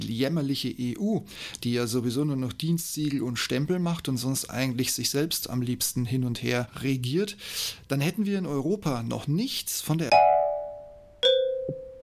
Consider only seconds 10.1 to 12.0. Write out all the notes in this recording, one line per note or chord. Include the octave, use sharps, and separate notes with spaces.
D5 E5 F#5 G#5
B4 C5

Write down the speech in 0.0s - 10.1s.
jämmerliche EU, die ja sowieso nur noch Dienstsiegel und Stempel macht und sonst eigentlich sich selbst am liebsten hin und her regiert, dann hätten wir in Europa noch nichts von der